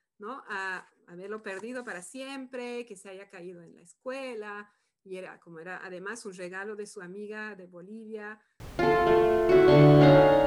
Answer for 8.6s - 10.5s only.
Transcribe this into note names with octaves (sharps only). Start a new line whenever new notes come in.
F4 A4
A3
E4 F#4
D3 C#6
C#4 D#4 F5 A#5